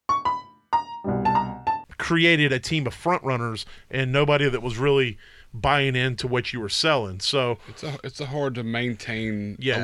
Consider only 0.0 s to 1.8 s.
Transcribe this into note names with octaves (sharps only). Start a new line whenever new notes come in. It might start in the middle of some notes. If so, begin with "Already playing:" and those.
C#6
B5
A#5
C2 B2 G3
A5
A#5
A5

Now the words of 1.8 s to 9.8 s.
created a team of front runners and nobody that was really buying into what you were selling so It's a, it's a hard to maintain Yeah.